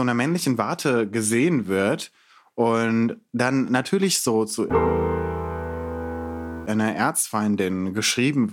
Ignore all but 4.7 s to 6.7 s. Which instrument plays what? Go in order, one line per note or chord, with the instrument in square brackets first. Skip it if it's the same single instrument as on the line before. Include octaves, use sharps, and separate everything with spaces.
[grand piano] E2 G3 A4 A#4 C6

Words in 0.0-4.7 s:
einer männlichen Warte gesehen wird und dann natürlich so zu